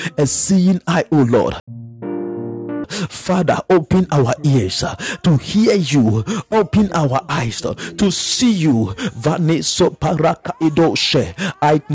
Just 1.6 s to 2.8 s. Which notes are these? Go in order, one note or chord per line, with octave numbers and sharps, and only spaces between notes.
A#2
G3 D4 F4 A#4
A#2
D4